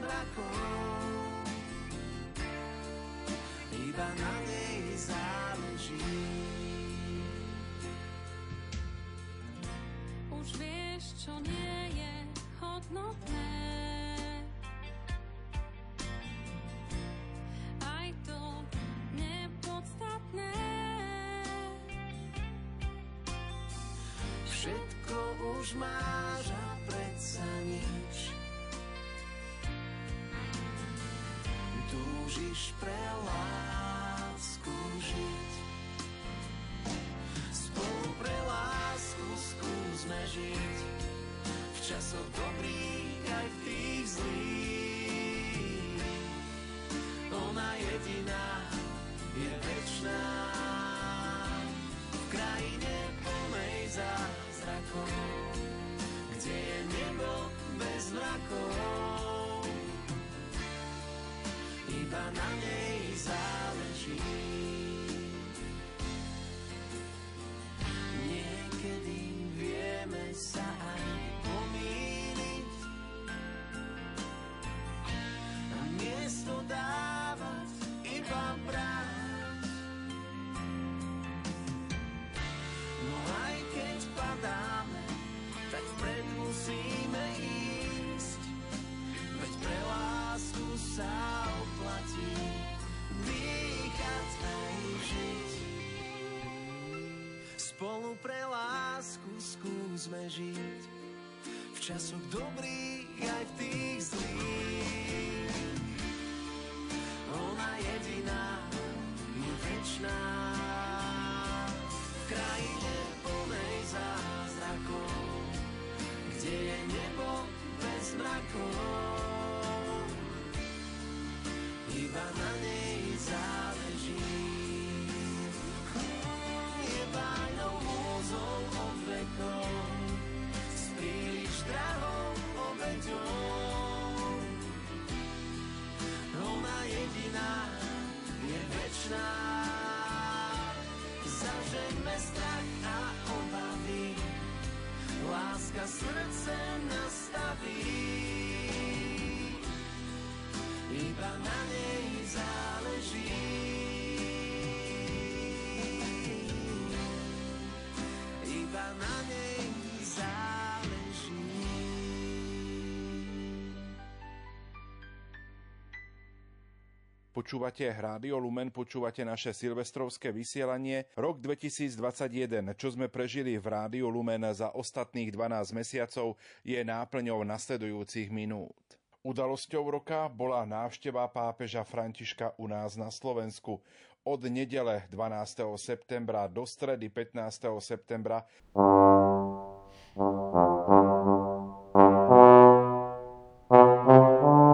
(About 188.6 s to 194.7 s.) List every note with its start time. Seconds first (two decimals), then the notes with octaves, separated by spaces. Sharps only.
188.77 G2
190.18 G2
190.54 F2
190.88 G2
191.24 G2
191.95 G2
192.29 B2
193.72 B2
194.07 C3
194.42 D3